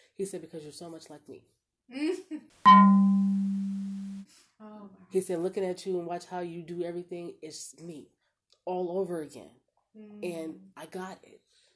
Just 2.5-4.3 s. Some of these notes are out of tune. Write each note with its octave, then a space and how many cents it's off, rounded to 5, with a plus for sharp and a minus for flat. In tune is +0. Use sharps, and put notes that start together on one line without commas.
G3 +0 C6 -40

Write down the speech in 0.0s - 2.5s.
He said, because you're so much like me. oh